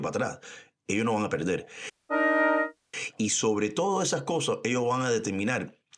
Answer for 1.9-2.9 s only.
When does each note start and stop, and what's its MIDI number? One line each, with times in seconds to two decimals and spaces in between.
2.11 2.63 62
2.11 2.63 63
2.11 2.63 70
2.11 2.63 75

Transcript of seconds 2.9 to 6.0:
Y sobre todas esas cosas, ellos van a determinar